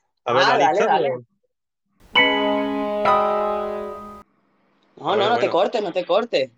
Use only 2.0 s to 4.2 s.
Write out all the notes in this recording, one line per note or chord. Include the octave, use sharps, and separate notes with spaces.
G#3 C#4 B4 A5 B6 C#7 F#7
F#4 D5 E5 G5 B5 D#6